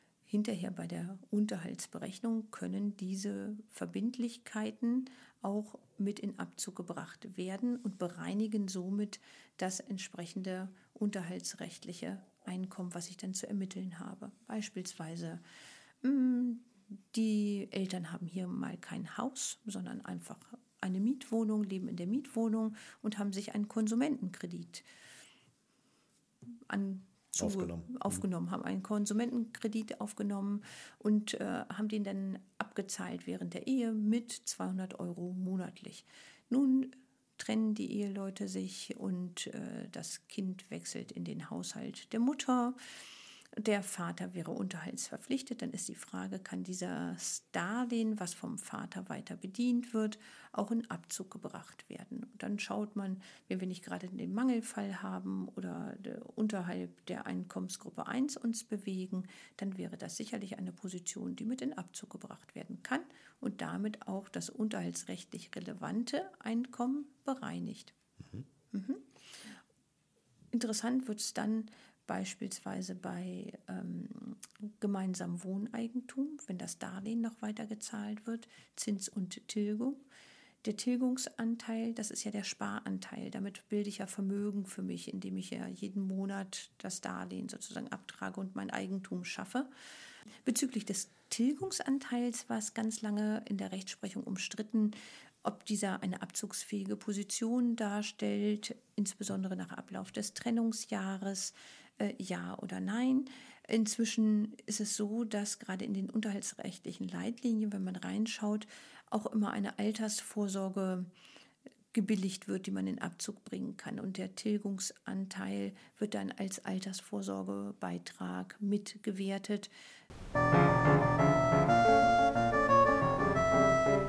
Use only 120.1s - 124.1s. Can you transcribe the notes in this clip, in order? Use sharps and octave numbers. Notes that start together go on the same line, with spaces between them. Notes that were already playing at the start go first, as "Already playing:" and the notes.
E1 D5
D2 C#3 F3
E1
D2 C#3 F3
E1 D5
D2 C#3 F3 E5
E1
D2 C#3 F3
A#2 F5
A3 C#4
A#2
A3 C#4
A#2 F5
A3 C#4 D5
A#2 C#5
A3 C#4 D5
F1 C#5
F2 C#3 G3 D5
F1 E5
F2 C#3 G3
F1
C#3 G3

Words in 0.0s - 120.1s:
hinterher bei der Unterhaltsberechnung können diese Verbindlichkeiten auch mit in Abzug gebracht werden und bereinigen somit das entsprechende unterhaltsrechtliche Einkommen, was ich dann zu ermitteln habe. Beispielsweise die Eltern haben hier mal kein Haus, sondern einfach eine Mietwohnung, leben in der Mietwohnung und haben sich einen Konsumentenkredit an, aufgenommen. Mhm. aufgenommen, haben einen Konsumentenkredit aufgenommen und äh, haben den dann abgezahlt während der Ehe mit 200 Euro monatlich. Nun trennen die Eheleute sich und äh, das Kind wechselt in den Haushalt der Mutter. Der Vater wäre unterhaltsverpflichtet. Dann ist die Frage, kann dieser Darlehen, was vom Vater weiter bedient wird, auch in Abzug gebracht werden? Und dann schaut man, wenn wir nicht gerade den Mangelfall haben oder unterhalb der Einkommensgruppe 1 uns bewegen, dann wäre das sicherlich eine Position, die mit in Abzug gebracht werden kann und damit auch das unterhaltsrechtlich relevante Einkommen bereinigt. Mhm. Mhm. Interessant wird es dann, beispielsweise bei ähm, gemeinsamem Wohneigentum, wenn das Darlehen noch weiter gezahlt wird, Zins und Tilgung. Der Tilgungsanteil, das ist ja der Sparanteil. Damit bilde ich ja Vermögen für mich, indem ich ja jeden Monat das Darlehen sozusagen abtrage und mein Eigentum schaffe. Bezüglich des Tilgungsanteils war es ganz lange in der Rechtsprechung umstritten, ob dieser eine abzugsfähige Position darstellt, insbesondere nach Ablauf des Trennungsjahres, äh, ja oder nein. Inzwischen ist es so, dass gerade in den unterhaltsrechtlichen Leitlinien, wenn man reinschaut, auch immer eine Altersvorsorge gebilligt wird, die man in Abzug bringen kann. Und der Tilgungsanteil wird dann als Altersvorsorgebeitrag mitgewertet